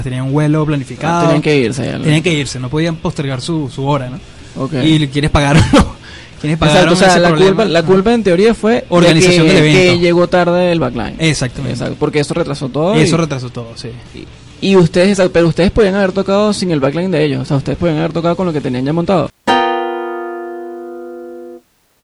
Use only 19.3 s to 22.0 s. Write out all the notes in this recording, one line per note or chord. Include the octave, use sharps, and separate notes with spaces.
B3 F4 A#4 F5 G5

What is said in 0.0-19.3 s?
tenían un vuelo planificado. Tenían que irse ya, ¿no? Tenían que irse, no podían postergar su, su hora, ¿no? Ok. Y quienes pagaron, quienes pagaron Exacto, o sea, ese la problema. culpa, la culpa en teoría fue Organización de que, del evento. que llegó tarde el backline. Exactamente. Exacto, porque eso retrasó todo. Eso y- retrasó todo, sí. Y ustedes, exacto, pero ustedes podían haber tocado sin el backline de ellos. O sea, ustedes podían haber tocado con lo que tenían ya montado.